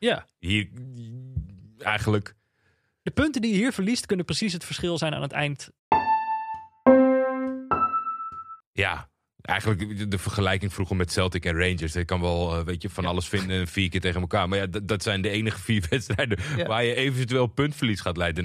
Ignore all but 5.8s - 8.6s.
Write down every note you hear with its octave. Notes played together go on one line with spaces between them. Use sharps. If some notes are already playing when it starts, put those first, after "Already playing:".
A5
C4
E6